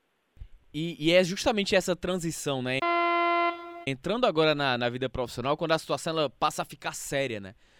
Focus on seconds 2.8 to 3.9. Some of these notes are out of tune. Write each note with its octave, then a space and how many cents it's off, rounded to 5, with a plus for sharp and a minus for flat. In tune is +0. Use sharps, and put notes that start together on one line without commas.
F4 -30